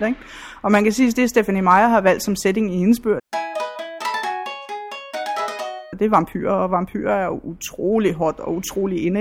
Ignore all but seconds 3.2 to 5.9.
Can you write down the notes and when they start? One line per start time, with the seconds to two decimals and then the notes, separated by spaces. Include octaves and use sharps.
3.33 E4 G#5
3.55 B4 D#5
3.79 E4
4.00 A4 D#5 B5
4.14 A5
4.23 F#4 G#5
4.46 C#5
4.69 G#4
4.91 C#5
5.13 D#4 F#5
5.26 G#5
5.36 G#4 B4 D#5 E5
5.48 D#5
5.59 F#4 D#5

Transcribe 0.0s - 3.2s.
Ikke? Og man kan sige, at det Stephanie Meyer har valgt som setting i hendes bøger,